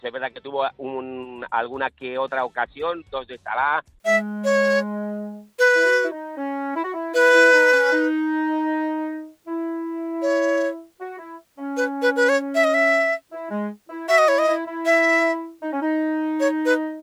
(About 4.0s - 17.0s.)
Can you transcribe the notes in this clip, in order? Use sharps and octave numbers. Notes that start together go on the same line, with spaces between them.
G#3 E5
C#5
B4
E4
F#4
E4
D#4
C#4
E4
F#4
E4
E4 B4
E4
D#4
C#4
D#4
E4
C#5
F#4
E4
C#4
B4
B4
B4
C#5
E5
D#5
E5
E4
G#3
E4
F#4 E5
D#5
E4 C#5
D#5
E4
E4
E5
D#4
C#4
D#4
C#5
B4